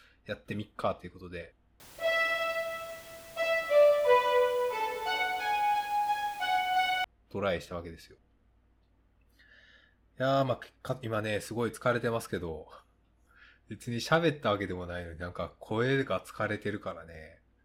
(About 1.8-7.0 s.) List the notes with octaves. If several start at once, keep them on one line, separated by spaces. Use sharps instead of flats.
E5
E5
D5
B4
A4
F#5
G#5
G#5
G#5
F#5
F#5